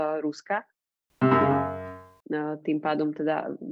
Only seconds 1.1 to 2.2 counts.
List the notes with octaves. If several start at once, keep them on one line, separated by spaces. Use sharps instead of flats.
C3
F#2
C#3
F#2